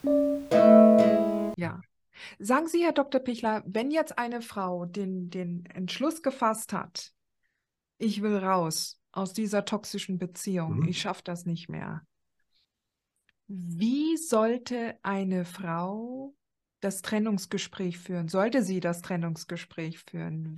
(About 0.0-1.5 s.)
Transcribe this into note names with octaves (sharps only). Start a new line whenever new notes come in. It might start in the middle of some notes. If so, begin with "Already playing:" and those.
C#4 D5
A3 B3 E4 B4 D#5 E5
G#3 E4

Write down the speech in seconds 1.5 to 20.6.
Ja. Sagen Sie, Herr Dr. Pichler, wenn jetzt eine Frau den, den Entschluss gefasst hat, ich will raus aus dieser toxischen Beziehung, mhm. ich schaffe das nicht mehr. Wie sollte eine Frau das Trennungsgespräch führen? Sollte sie das Trennungsgespräch führen?